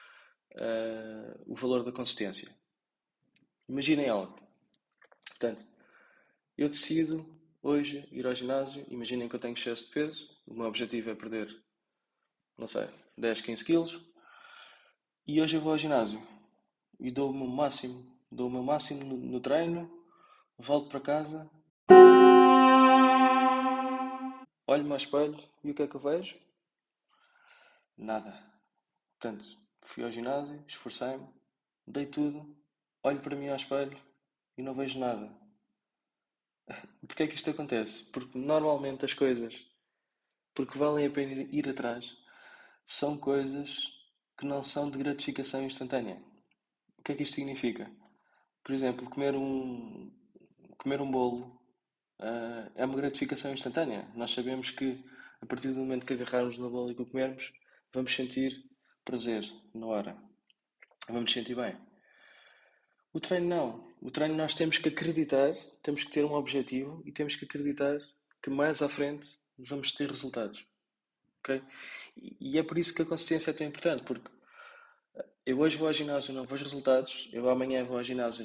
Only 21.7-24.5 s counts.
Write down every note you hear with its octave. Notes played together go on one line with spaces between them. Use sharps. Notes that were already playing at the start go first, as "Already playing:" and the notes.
C4 F#4